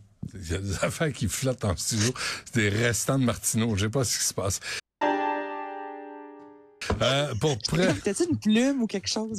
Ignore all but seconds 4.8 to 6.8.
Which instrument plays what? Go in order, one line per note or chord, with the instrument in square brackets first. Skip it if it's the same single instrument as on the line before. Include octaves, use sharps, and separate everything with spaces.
[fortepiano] D4 G4 G#4 D5 A5 A#5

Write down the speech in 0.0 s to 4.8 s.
Il y a des affaires qui flottent en studio. C'est des restants de Martineau. Je sais pas ce qui se passe.